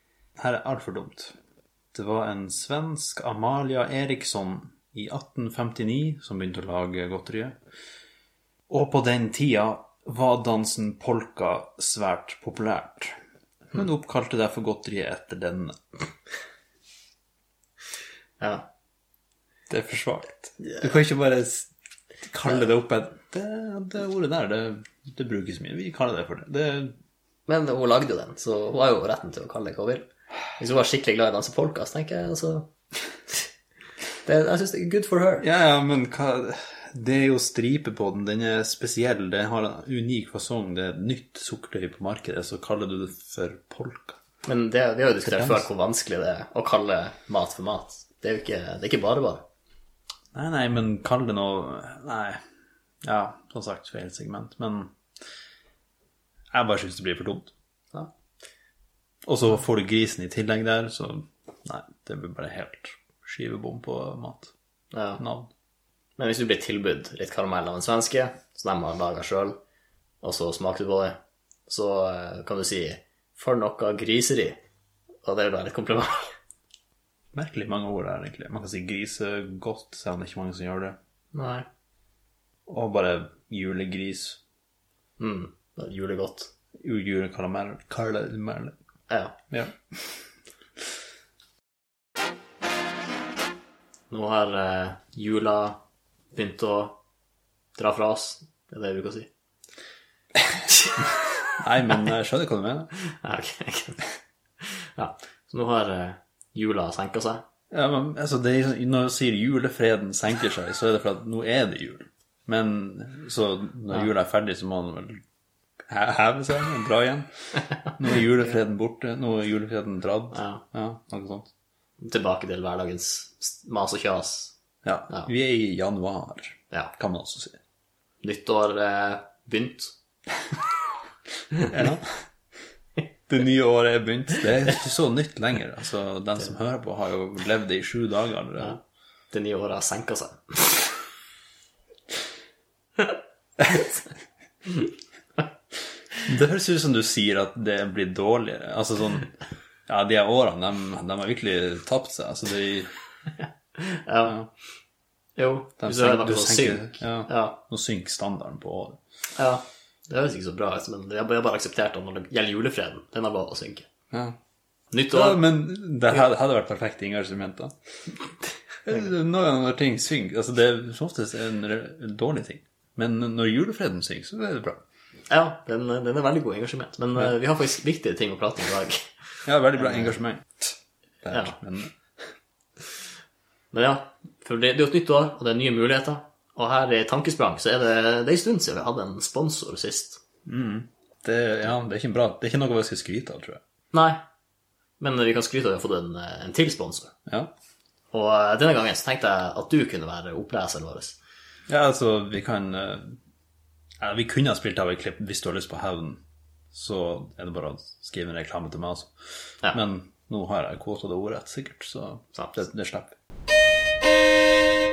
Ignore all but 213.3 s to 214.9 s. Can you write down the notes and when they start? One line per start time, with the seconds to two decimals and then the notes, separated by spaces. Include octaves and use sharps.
213.48 D#5
214.02 D#4 C5